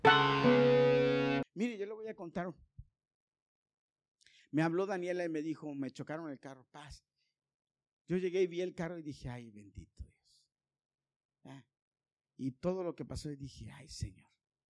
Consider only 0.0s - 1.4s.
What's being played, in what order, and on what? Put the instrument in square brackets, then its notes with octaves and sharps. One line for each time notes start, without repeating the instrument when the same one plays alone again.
[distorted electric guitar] C#3 C6 [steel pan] A4 F#5
[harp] B3